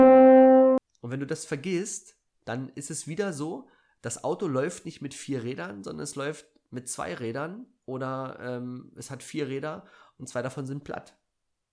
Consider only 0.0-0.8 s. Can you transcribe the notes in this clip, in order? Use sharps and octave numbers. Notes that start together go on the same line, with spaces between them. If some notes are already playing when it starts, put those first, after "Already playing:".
Already playing: C4